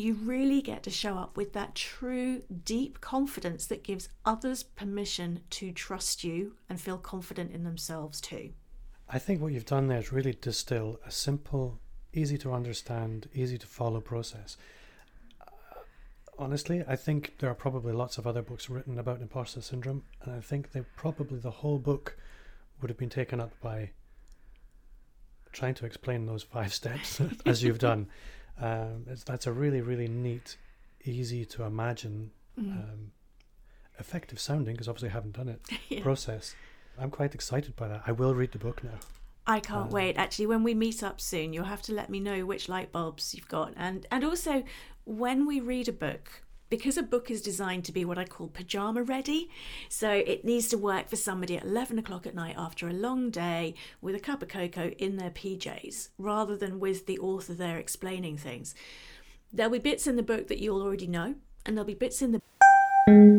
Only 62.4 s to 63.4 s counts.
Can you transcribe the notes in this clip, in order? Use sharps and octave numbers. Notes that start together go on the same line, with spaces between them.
G5
G#3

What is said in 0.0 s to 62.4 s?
you really get to show up with that true, deep confidence that gives others permission to trust you and feel confident in themselves too. I think what you've done there is really distill a simple, easy to understand, easy to follow process. Uh, honestly, I think there are probably lots of other books written about imposter syndrome, and I think they probably the whole book would have been taken up by trying to explain those five steps as you've done. Um, that's a really, really neat, easy to imagine, mm. um, effective sounding, because obviously I haven't done it, yeah. process. I'm quite excited by that. I will read the book now. I can't um, wait. Actually, when we meet up soon, you'll have to let me know which light bulbs you've got, and and also when we read a book, because a book is designed to be what I call pajama ready, so it needs to work for somebody at 11 o'clock at night after a long day with a cup of cocoa in their PJs, rather than with the author there explaining things. There'll be bits in the book that you'll already know, and there'll be bits in the